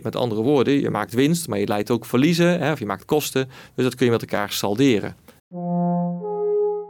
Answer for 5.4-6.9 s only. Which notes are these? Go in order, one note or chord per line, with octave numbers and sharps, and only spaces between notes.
F3
G#4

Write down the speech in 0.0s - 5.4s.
Met andere woorden, je maakt winst, maar je leidt ook verliezen hè, of je maakt kosten. Dus dat kun je met elkaar salderen.